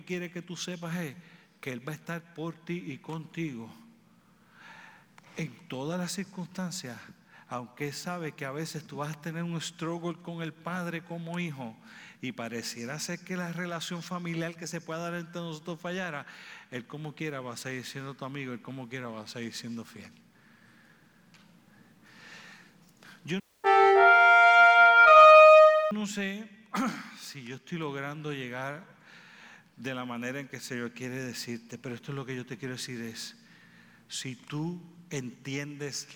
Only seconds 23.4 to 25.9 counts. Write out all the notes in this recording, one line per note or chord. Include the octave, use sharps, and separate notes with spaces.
G4 A4
A#4 F5
D#5 D#6